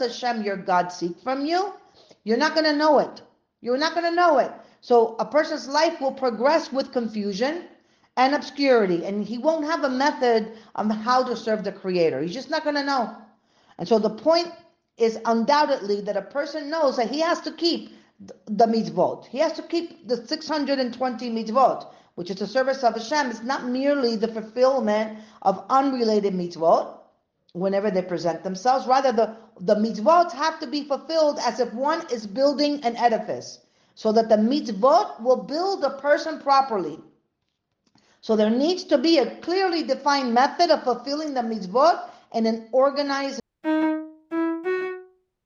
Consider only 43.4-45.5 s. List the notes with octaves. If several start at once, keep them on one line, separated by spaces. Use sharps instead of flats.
D#4
E4
F#4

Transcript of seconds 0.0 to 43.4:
Hashem your God seek from you, you're not going to know it. You're not going to know it. So a person's life will progress with confusion and obscurity, and he won't have a method on how to serve the Creator. He's just not going to know. And so the point is undoubtedly that a person knows that he has to keep the mitzvot. He has to keep the 620 mitzvot, which is the service of Hashem. It's not merely the fulfillment of unrelated mitzvot whenever they present themselves. Rather, the, the mitzvot have to be fulfilled as if one is building an edifice. So that the mitzvot will build a person properly. So there needs to be a clearly defined method of fulfilling the mitzvot in an organized